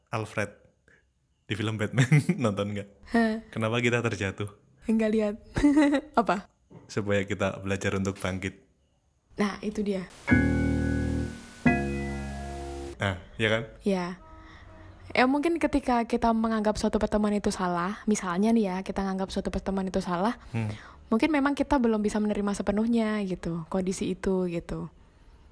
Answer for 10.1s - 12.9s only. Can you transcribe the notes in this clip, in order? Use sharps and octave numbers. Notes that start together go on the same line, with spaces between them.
D#1 C#4 F#6 G#6 C7 C#7
C#2 F5 G#6 B6 D#7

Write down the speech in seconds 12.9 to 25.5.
Nah, ya kan? Ya. Ya mungkin ketika kita menganggap suatu pertemuan itu salah, misalnya nih ya, kita menganggap suatu pertemuan itu salah, Hmm. mungkin memang kita belum bisa menerima sepenuhnya gitu, kondisi itu gitu.